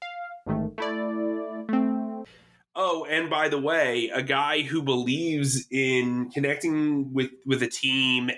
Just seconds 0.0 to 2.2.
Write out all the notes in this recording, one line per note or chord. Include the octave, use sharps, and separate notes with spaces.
F5
A1 G#2 D#3 A3
A3 E4 D5
A3 C4